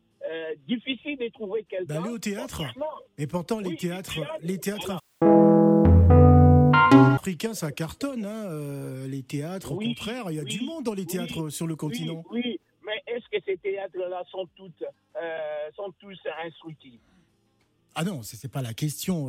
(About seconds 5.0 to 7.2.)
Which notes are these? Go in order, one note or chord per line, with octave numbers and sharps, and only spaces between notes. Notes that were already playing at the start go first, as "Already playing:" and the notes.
E3 G#3
F2
D3 B3
A#5 C6 F6
C3 C#4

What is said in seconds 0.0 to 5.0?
euh, difficile de trouver quelqu'un. D'aller au théâtre Et pourtant, les Oui, théâtres, les théâtres, les théâtres voilà.